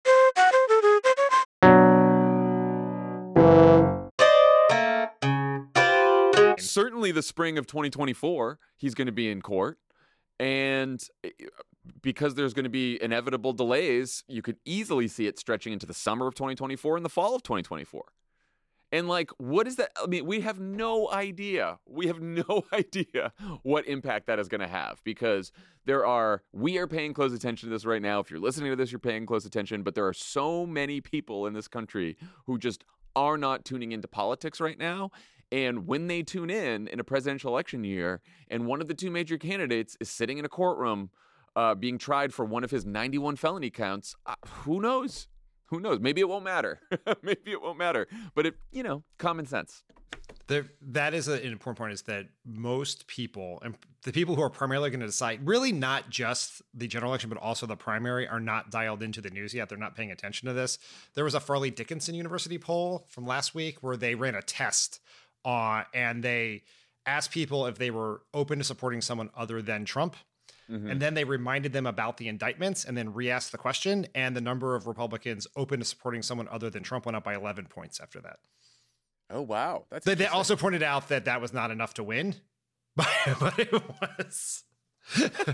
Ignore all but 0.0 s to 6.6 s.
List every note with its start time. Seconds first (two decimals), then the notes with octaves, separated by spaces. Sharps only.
0.06 C5
0.36 F#5
0.52 C5
0.68 A4
0.82 G#4
1.04 C5
1.17 C#5
1.30 C6
1.63 B2 F#3 D4
3.36 F#1 E3
4.19 C5 D5 D#5
4.69 A3 A#3
5.22 C#3
5.75 F4 G4 B4 C5
6.33 G#3 F#4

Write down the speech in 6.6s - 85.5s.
S- certainly the spring of 2024, he's going to be in court. And eh, because there's going to be inevitable delays, you could easily see it stretching into the summer of 2024 and the fall of 2024. And like, what is that? I mean, we have no idea. We have no idea what impact that is going to have because there are, we are paying close attention to this right now. If you're listening to this, you're paying close attention, but there are so many people in this country who just are not tuning into politics right now. And when they tune in in a presidential election year, and one of the two major candidates is sitting in a courtroom uh, being tried for one of his 91 felony counts, uh, who knows? Who knows? Maybe it won't matter. Maybe it won't matter. But it, you know, common sense. The, that is an important point is that most people and the people who are primarily going to decide really not just the general election but also the primary are not dialed into the news yet they're not paying attention to this there was a fairleigh dickinson university poll from last week where they ran a test uh, and they asked people if they were open to supporting someone other than trump Mm-hmm. And then they reminded them about the indictments and then re asked the question. And the number of Republicans open to supporting someone other than Trump went up by 11 points after that. Oh, wow. That's they, they also pointed out that that was not enough to win, but, but it was.